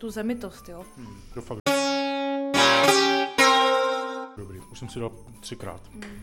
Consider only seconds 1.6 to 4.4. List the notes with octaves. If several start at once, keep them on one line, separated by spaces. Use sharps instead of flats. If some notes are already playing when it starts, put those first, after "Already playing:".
C#4
A#2 G3 C#4
C#4 G4
C4 A#4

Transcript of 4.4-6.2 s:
dobrý. Už jsem si dal třikrát.